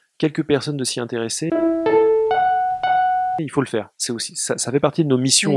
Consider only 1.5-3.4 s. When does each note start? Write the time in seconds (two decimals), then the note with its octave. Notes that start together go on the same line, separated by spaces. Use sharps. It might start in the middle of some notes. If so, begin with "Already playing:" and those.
1.52 E4
1.86 A4
2.31 F#5
2.83 F#5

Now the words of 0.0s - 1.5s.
quelques personnes de s'y intéresser.